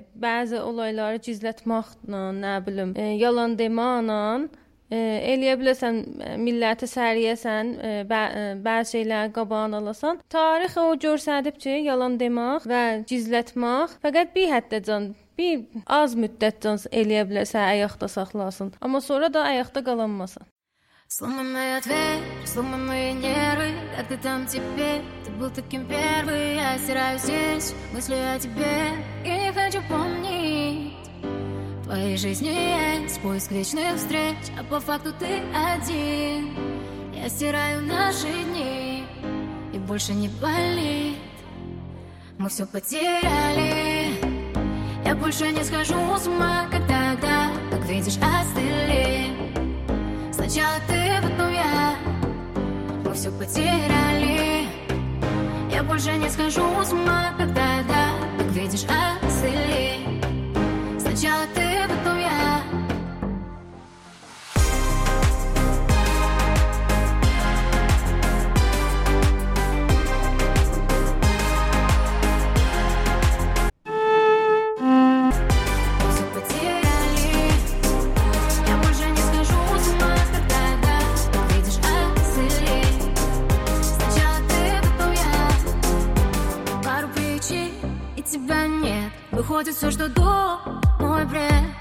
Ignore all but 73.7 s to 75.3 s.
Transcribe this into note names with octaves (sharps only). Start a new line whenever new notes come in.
A4
C4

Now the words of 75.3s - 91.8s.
Выходит все, что до Мой бред.